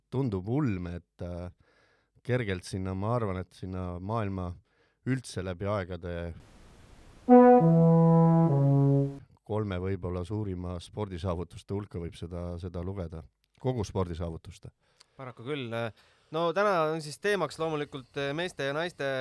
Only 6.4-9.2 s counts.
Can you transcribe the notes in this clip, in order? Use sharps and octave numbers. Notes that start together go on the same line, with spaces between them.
B3
E3
C#3